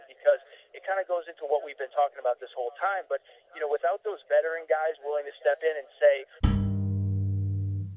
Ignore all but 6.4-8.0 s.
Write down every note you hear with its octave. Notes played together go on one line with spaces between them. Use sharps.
G2 D#3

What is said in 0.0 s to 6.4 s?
because it kind of goes into what we've been talking about this whole time. But, you know, without those veteran guys willing to step in and say,